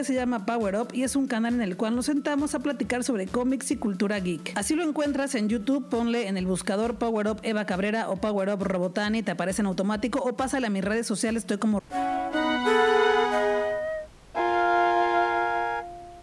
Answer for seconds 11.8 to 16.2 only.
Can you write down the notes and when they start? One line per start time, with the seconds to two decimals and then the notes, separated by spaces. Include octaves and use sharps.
11.92 C#4 E4 F#5
12.32 B3 D#4 F#5 B5
12.65 G#4 A4
13.31 D#5
14.36 F4 A#4 F5 G#5